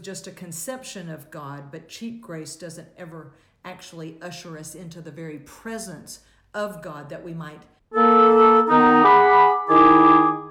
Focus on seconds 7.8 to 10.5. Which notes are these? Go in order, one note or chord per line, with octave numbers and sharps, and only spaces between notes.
A#3 A4
D#3 B3 D#4 A#5
G#4 F#5 B5 D6
D#3 E4 G#4 D6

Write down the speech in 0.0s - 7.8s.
just a conception of God, but cheap grace doesn't ever actually usher us into the very presence of God that we might